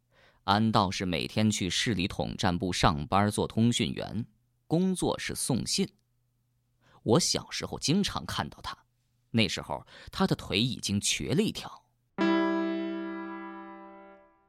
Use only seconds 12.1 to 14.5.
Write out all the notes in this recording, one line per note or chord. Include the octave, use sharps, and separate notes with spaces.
G3 E4